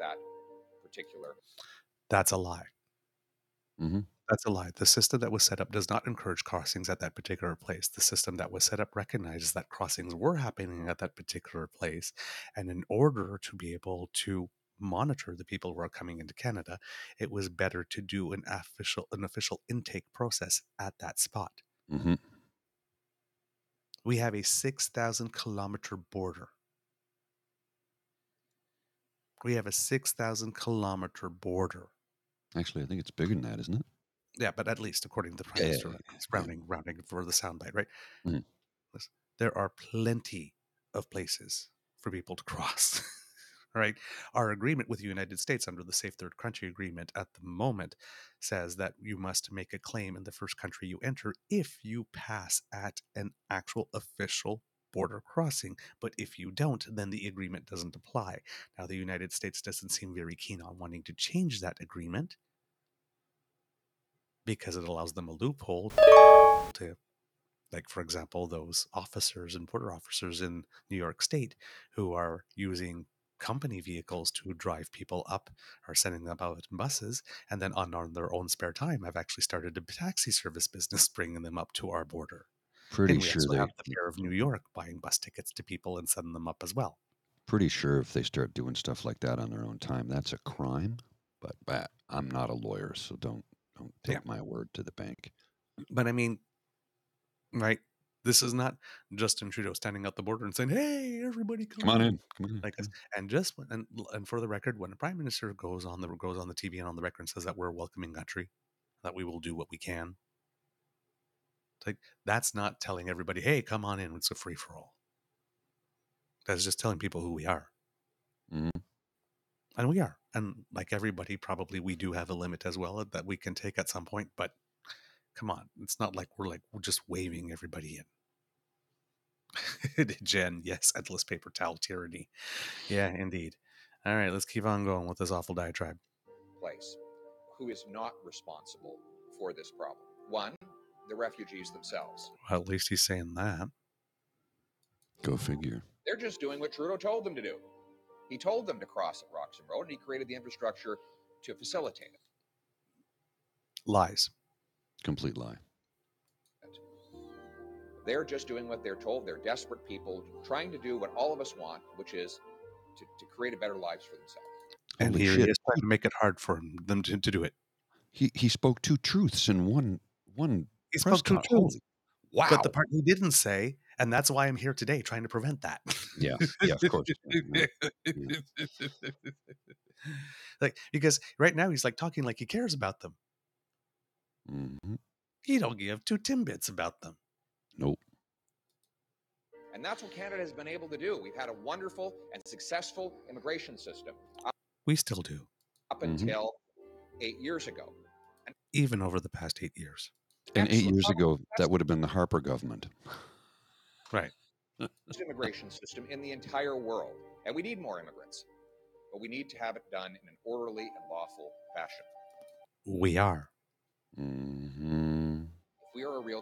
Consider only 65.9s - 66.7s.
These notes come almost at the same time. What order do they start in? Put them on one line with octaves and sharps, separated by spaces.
D#5 D5 A4 C#6 G#5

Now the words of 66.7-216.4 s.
to like for example those officers and border officers in new york state who are using company vehicles to drive people up or sending them out in buses and then on, on their own spare time i've actually started a taxi service business bringing them up to our border Pretty sure they. have the mayor of new york buying bus tickets to people and sending them up as well Pretty sure if they start doing stuff like that on their own time, that's a crime. But, but I'm not a lawyer, so don't don't take Yeah. my word to the bank. but i mean right this is not justin trudeau standing out the border and saying hey everybody come, Come on in. Come on in. like this. And just when, and and for the record, when a prime minister goes on the goes on the TV and on the record and says that we're a welcoming country, that we will do what we can, it's like that's not telling everybody, "Hey, come on in. It's a free for all." That's just telling people who we are, Mhm. and we are. And like everybody, probably we do have a limit as well that we can take at some point. But come on, it's not like we're like we're just waving everybody in. Jen, yes, endless paper towel tyranny. Yeah, indeed. All right, let's keep on going with this awful diatribe. place who is not responsible for this problem. One, the refugees themselves. Well, at least he's saying that. Go figure. They're just doing what Trudeau told them to do. He told them to cross at Roxham Road, and he created the infrastructure to facilitate it. Lies. Complete lie. They're just doing what they're told. They're desperate people trying to do what all of us want, which is to, to create a better lives for themselves. And Holy here shit. he is trying to make it hard for them to, to do it. He he spoke two truths in one one He press spoke two truths. Wow. But the part he didn't say, and that's why I'm here today trying to prevent that. yeah, yeah, of course. Yeah, like because right now he's like talking like he cares about them. Mhm. He don't give two timbits about them. Nope. And that's what Canada has been able to do. We've had a wonderful and successful immigration system We still do, up Mhm. until eight years ago. even over the past eight years. And eight years ago, that would have been the Harper government. Right. immigration system in the entire world. And we need more immigrants, but we need to have it done in an orderly and lawful fashion. We are. hmm If we are a real